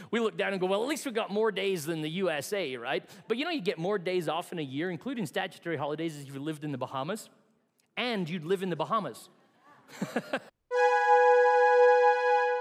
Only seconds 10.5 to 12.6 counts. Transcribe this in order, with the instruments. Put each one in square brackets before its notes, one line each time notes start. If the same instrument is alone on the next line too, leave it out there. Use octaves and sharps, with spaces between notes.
[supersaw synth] B4 G#5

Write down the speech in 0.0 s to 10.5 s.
We look down and go, well, at least we got more days than the USA, right? But you know, you get more days off in a year, including statutory holidays, if you lived in the Bahamas, and you'd live in the Bahamas.